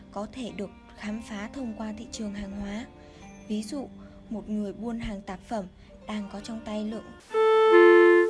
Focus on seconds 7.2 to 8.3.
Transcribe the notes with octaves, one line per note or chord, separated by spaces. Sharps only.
A4
F4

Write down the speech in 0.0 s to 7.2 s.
có thể được khám phá thông qua thị trường hàng hóa. Ví dụ, một người buôn hàng tạp phẩm đang có trong tay lượng